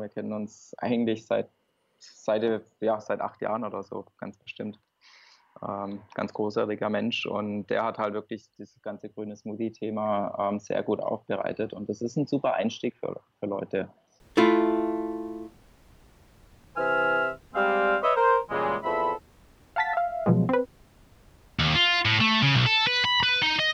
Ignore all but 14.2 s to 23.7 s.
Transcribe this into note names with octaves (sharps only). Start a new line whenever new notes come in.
A3 E4 F4
C3 E3 C5 E5 G#5 F6
G3 G#3 C4 F5
B4 C#5 D#5 E5
A#4 C5
A#2 C#3 E3 G3 G#3
E2 F3 C4 A4 E5 B5
F5 F#5 A5 A6 B6
E5 F5
B2 F3 F#3 G#3
C4 B4
D#2
F4
A2
A3
C#3
B1
A4
B4
B5
B4
D#4
D#5